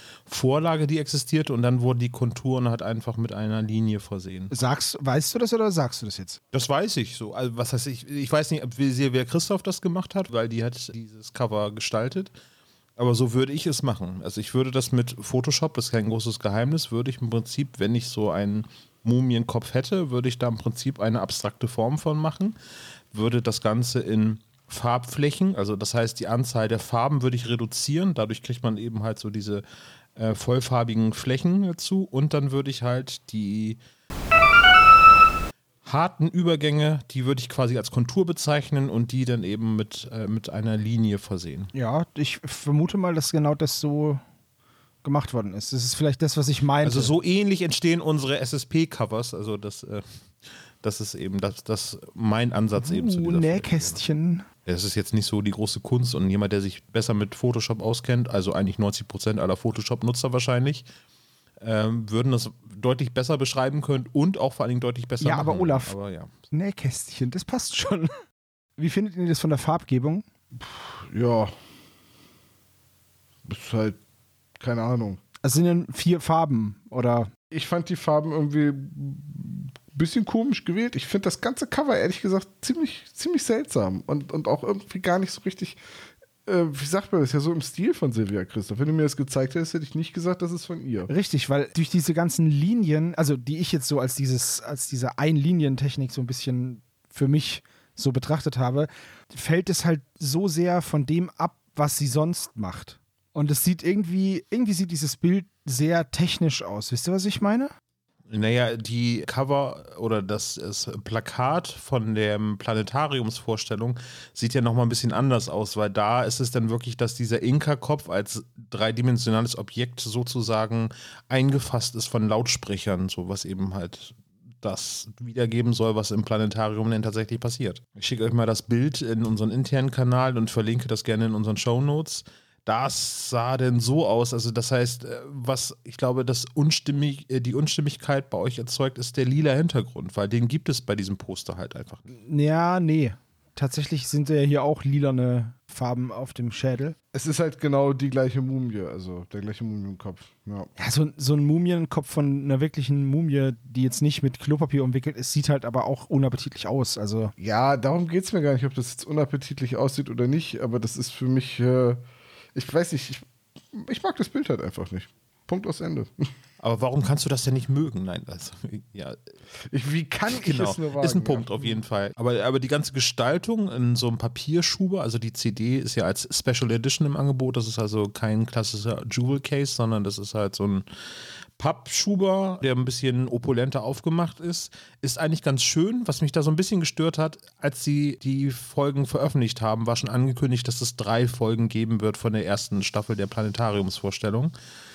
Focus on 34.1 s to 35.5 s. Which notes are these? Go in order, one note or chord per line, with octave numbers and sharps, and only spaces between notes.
E5
D6
F6
F#5
E6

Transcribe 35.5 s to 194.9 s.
harten Übergänge, die würde ich quasi als Kontur bezeichnen und die dann eben mit, äh, mit einer Linie versehen. Ja, ich vermute mal, dass genau das so gemacht worden ist. Das ist vielleicht das, was ich meine. Also so ähnlich entstehen unsere SSP-Covers, also das, äh, das ist eben das, das mein Ansatz eben zu uh, dieser Nähkästchen. Es ist jetzt nicht so die große Kunst und jemand, der sich besser mit Photoshop auskennt, also eigentlich 90 Prozent aller Photoshop-Nutzer wahrscheinlich, ähm, würden das deutlich besser beschreiben können und auch vor allen Dingen deutlich besser Ja, machen. aber Olaf, Aber ja. Nähkästchen, das passt schon. Wie findet ihr das von der Farbgebung? Ja. Ist halt, keine Ahnung. Es sind dann vier Farben oder Ich fand die Farben irgendwie bisschen komisch gewählt. Ich finde das ganze Cover, ehrlich gesagt, ziemlich, ziemlich seltsam und, und auch irgendwie gar nicht so richtig, äh, wie sagt man das, ja so im Stil von Silvia Christoph. Wenn du mir das gezeigt hättest, hätte ich nicht gesagt, das ist von ihr. richtig, weil durch diese ganzen Linien, also die ich jetzt so als dieses, als diese Einlinientechnik so ein bisschen für mich so betrachtet habe, fällt es halt so sehr von dem ab, was sie sonst macht. Und es sieht irgendwie, irgendwie sieht dieses Bild sehr technisch aus. Wisst ihr, was ich meine? Naja, die Cover oder das, das Plakat von der Planetariumsvorstellung sieht ja nochmal ein bisschen anders aus, weil da ist es dann wirklich, dass dieser Inka-Kopf als dreidimensionales Objekt sozusagen eingefasst ist von Lautsprechern, so was eben halt das wiedergeben soll, was im Planetarium denn tatsächlich passiert. Ich schicke euch mal das Bild in unseren internen Kanal und verlinke das gerne in unseren Show Notes. Das sah denn so aus. Also, das heißt, äh, was ich glaube, das Unstimmig, äh, die Unstimmigkeit bei euch erzeugt, ist der lila Hintergrund, weil den gibt es bei diesem Poster halt einfach nicht. Ja, nee. Tatsächlich sind ja hier auch lilane Farben auf dem Schädel. Es ist halt genau die gleiche Mumie, also der gleiche Mumienkopf. Ja. Ja, so, so ein Mumienkopf von einer wirklichen Mumie, die jetzt nicht mit Klopapier umwickelt ist, sieht halt aber auch unappetitlich aus. Also, Ja, darum geht es mir gar nicht, ob das jetzt unappetitlich aussieht oder nicht, aber das ist für mich, äh, ich weiß nicht, ich, ich mag das Bild halt einfach nicht. Punkt aus Ende. Aber warum kannst du das denn nicht mögen? Nein, also, ja, wie kann ich genau. es nur wagen? ist ein Punkt ja. auf jeden Fall. Aber, aber die ganze Gestaltung in so einem Papierschuber, also die CD ist ja als Special Edition im Angebot. Das ist also kein klassischer Jewel Case, sondern das ist halt so ein Pappschuber, der ein bisschen opulenter aufgemacht ist. Ist eigentlich ganz schön. Was mich da so ein bisschen gestört hat, als sie die Folgen veröffentlicht haben, war schon angekündigt, dass es drei Folgen geben wird von der ersten Staffel der Planetariumsvorstellung.